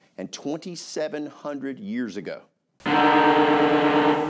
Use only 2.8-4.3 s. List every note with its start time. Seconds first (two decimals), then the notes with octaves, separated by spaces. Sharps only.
2.87 D3 D#3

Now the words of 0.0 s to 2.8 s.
And 2,700 years ago,